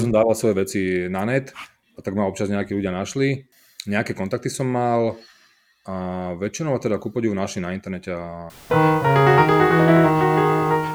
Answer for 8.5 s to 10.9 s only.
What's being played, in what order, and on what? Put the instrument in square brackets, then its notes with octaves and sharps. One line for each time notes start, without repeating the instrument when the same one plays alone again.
[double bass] D#3 [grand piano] B4
[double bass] C#3 [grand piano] A#4
[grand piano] G#4
F#4
[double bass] D#3 [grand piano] A#4
[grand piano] G#4
F#4
[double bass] E3 [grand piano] F#4
[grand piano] D#4
E4
F#4
[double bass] D#3
[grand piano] F#4
G#4
A#4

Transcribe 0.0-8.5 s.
som dával svoje veci na net a tak ma občas nejakí ľudia našli. Nejaké kontakty som mal, a väčšinou teda ku podivu našli na internete a,